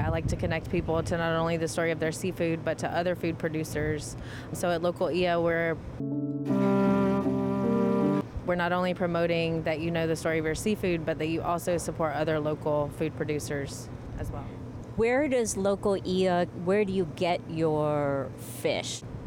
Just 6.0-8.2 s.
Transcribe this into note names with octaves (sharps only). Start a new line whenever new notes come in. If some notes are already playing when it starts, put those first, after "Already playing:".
Already playing: C#3 A3
D4
C3 G3
F2
C3 G3
A#3
D3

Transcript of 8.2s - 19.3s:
we're not only promoting that you know the story of your seafood but that you also support other local food producers as well. Where does local ia where do you get your fish